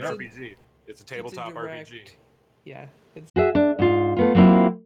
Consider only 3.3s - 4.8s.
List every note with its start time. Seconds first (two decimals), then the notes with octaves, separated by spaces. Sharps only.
3.36 F#4 G#4 E5
3.55 D4
3.79 G#2 F4
4.17 A3 B3 F4
4.35 F#3 A#3 C4 E4 F4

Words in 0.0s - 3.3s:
yeah. RPG. It's a tabletop direct- RPG. Yeah, it's